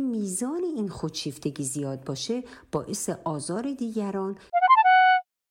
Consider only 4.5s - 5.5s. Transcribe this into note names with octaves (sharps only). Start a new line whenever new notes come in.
F5
F#5
C6
A5
F#5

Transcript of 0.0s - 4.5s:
میزان این خودشیفتگی زیاد باشه باعث آزار دیگران